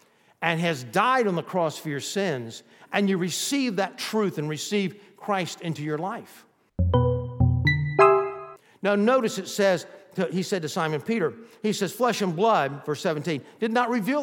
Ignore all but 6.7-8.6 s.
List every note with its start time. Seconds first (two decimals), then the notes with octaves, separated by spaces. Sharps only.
6.79 F2
6.94 B2 B4
7.40 F2 B2
7.65 D3 B6
7.99 G4 E5 G#5 C6 D#6 E6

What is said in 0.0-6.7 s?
and has died on the cross for your sins, and you receive that truth and receive Christ into your life.